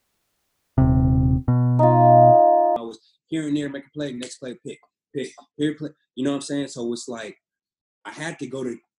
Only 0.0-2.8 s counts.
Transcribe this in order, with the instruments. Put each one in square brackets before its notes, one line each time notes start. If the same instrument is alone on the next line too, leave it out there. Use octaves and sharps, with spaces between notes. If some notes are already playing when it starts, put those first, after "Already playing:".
[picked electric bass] D#1 C3
B2
[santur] D#4 F4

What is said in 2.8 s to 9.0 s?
I was here and there, make a play, next play, pick, pick, here, play. You know what I'm saying? So it's like I had to go to